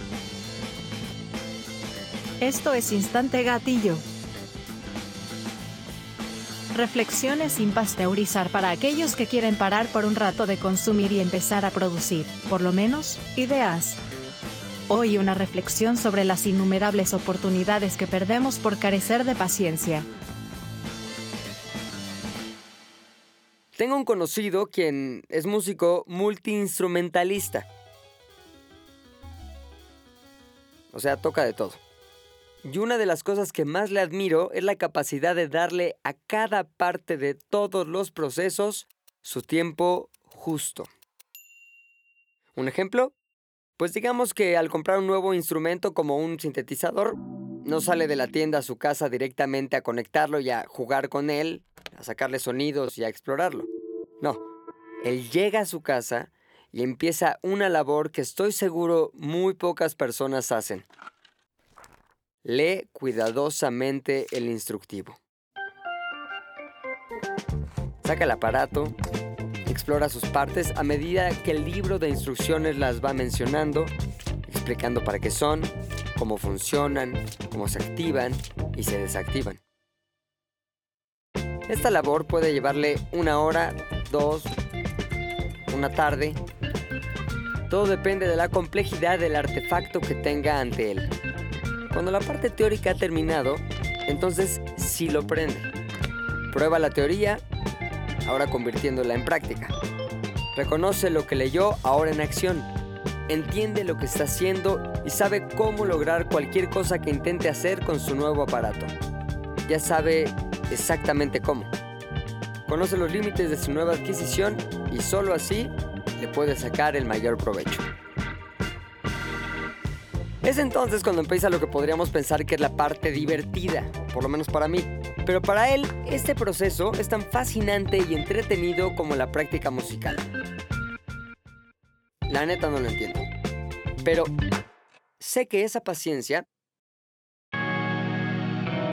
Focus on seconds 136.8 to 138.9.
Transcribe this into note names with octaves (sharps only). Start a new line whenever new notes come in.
A#2 D#3 F#3 G#4 C#5
C3 E3 F#3 D#4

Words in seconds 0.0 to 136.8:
Esto es Instante Gatillo. Reflexiones sin pasteurizar para aquellos que quieren parar por un rato de consumir y empezar a producir, por lo menos, ideas. Hoy una reflexión sobre las innumerables oportunidades que perdemos por carecer de paciencia. Tengo un conocido quien es músico multiinstrumentalista. O sea, toca de todo. Y una de las cosas que más le admiro es la capacidad de darle a cada parte de todos los procesos su tiempo justo. Un ejemplo, pues digamos que al comprar un nuevo instrumento como un sintetizador, no sale de la tienda a su casa directamente a conectarlo y a jugar con él, a sacarle sonidos y a explorarlo. No, él llega a su casa y empieza una labor que estoy seguro muy pocas personas hacen. Lee cuidadosamente el instructivo. Saca el aparato, explora sus partes a medida que el libro de instrucciones las va mencionando, explicando para qué son, cómo funcionan, cómo se activan y se desactivan. Esta labor puede llevarle una hora, dos, una tarde. Todo depende de la complejidad del artefacto que tenga ante él. Cuando la parte teórica ha terminado, entonces sí lo prende. Prueba la teoría ahora convirtiéndola en práctica. Reconoce lo que leyó ahora en acción. Entiende lo que está haciendo y sabe cómo lograr cualquier cosa que intente hacer con su nuevo aparato. Ya sabe exactamente cómo. Conoce los límites de su nueva adquisición y solo así le puede sacar el mayor provecho. Es entonces cuando empieza lo que podríamos pensar que es la parte divertida, por lo menos para mí. Pero para él, este proceso es tan fascinante y entretenido como la práctica musical. La neta no lo entiendo. Pero sé que esa paciencia,